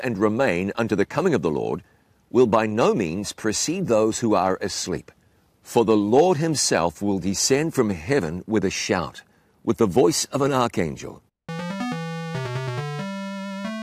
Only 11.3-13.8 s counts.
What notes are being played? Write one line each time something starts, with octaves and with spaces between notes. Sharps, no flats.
E3
F3
G3
B3
E3
C3
B2
C3
B2
D3
G3
A3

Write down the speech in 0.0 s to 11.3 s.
and remain unto the coming of the Lord will by no means precede those who are asleep. For the Lord himself will descend from heaven with a shout, with the voice of an archangel,